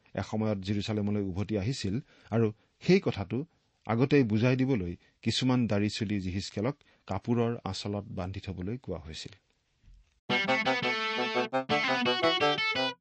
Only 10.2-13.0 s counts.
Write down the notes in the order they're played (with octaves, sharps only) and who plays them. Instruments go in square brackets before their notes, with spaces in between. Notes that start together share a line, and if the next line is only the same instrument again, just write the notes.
[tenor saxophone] B2 [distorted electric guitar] G3
[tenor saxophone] C3 [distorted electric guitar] A3
[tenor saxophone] C3 [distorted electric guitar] B3
[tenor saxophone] B2 [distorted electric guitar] A3
[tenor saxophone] B2
B2
C3
[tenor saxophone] D3 [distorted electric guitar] A3
[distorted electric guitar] C4
[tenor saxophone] C3 [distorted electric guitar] B3
[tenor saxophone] B2 [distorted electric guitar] F#4
[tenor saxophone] E3 [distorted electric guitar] F#4
[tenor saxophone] D3 [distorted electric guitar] G4
[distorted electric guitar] A4
[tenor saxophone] C3 [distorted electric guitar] B4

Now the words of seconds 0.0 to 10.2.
এসময়ত জিৰচালেমলৈ উভতি আহিছিল আৰু সেই কথাটো আগতেই বুজাই দিবলৈ কিছুমান দাড়ি চুলি জিহিচকেলক কাপোৰৰ আচলত বান্ধি থবলৈ কোৱা হৈছিল।